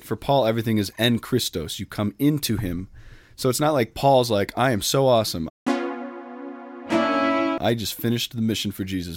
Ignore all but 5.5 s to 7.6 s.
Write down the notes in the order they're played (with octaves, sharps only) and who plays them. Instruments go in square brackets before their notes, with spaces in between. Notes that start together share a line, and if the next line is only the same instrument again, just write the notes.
[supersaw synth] B3 C#4 F4
[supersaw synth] A#3 D4 [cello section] C#4 E4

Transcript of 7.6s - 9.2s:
I just finished the mission for Jesus.